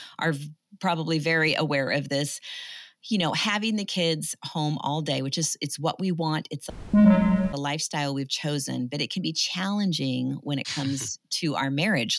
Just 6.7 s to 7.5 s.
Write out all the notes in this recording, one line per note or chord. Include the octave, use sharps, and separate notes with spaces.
G#3
F#3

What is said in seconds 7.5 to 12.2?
a lifestyle we've chosen, but it can be challenging when it comes to our marriage